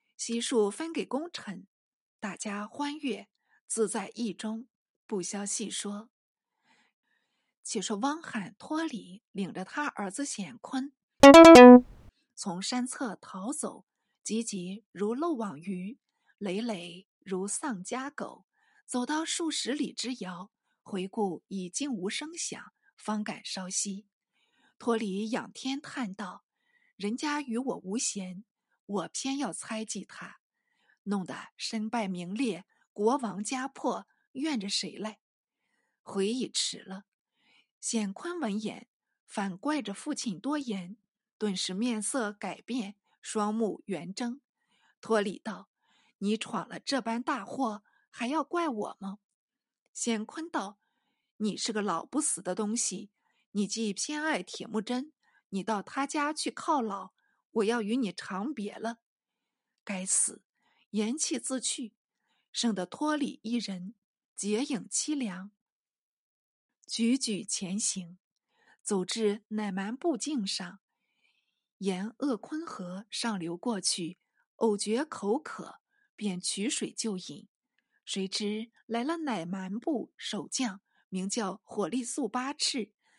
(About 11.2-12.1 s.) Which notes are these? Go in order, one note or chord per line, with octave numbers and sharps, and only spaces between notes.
C#4
E4
E4
B3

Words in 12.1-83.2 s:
从山侧逃走，急急如漏网鱼，累累如丧家狗。走到数十里之遥，回顾已经无声响，方敢稍息。托里仰天叹道：“人家与我无嫌，我偏要猜忌他，弄得身败名裂，国王家破，怨着谁来？回已迟了。显坤闻言，反怪着父亲多言，顿时面色改变，双目圆睁。托里道：“你闯了这般大祸，还要怪我吗？”显坤道：“你是个老不死的东西，你既偏爱铁木真，你到他家去犒劳，我要与你长别了。该死！”言气自去，剩得托里一人，结影凄凉。踽踽前行，走至乃蛮步径上，沿鄂昆河上流过去，偶觉口渴，便取水就饮。谁知来了乃蛮部守将，名叫火力素八赤，